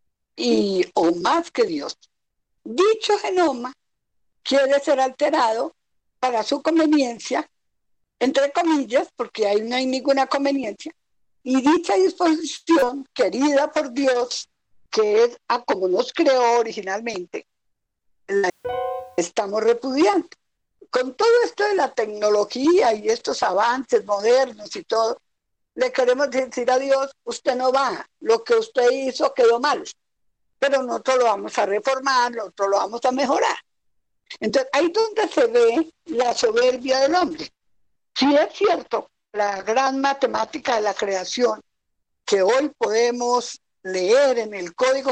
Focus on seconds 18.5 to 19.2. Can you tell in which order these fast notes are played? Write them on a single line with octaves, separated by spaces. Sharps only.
B4 F#5 C5